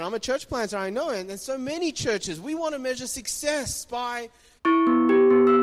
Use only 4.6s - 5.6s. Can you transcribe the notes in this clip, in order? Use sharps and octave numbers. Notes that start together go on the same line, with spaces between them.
E4 C#6
B3
G4
B3
E6